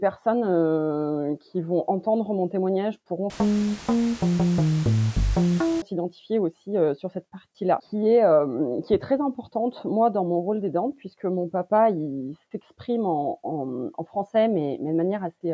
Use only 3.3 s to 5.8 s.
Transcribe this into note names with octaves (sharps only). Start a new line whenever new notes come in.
G#3
A#3
F3
F3
D#3
A2
G1
F3
E4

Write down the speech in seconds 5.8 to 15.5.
s'identifier aussi sur cette partie-là, qui est qui est très importante moi dans mon rôle d'aidante, puisque mon papa il s'exprime en, en, en, français, mais, mais de manière assez,